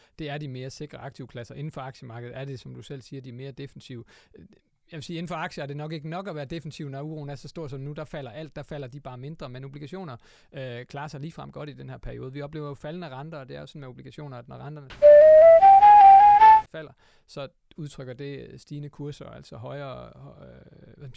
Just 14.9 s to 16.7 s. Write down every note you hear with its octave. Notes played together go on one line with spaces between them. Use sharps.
D5
D#5
E5
G5
G#5
G5
G#5
A5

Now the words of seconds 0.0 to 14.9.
det er de mere sikre aktive klasser. Inden for aktiemarkedet er det, som du selv siger, de mere defensive jeg vil sige, inden for aktier er det nok ikke nok at være defensiv, når uroen er så stor som nu. Der falder alt, der falder de bare mindre, men obligationer øh, klarer sig ligefrem godt i den her periode. Vi oplever jo faldende renter, og det er jo sådan med obligationer, at når renterne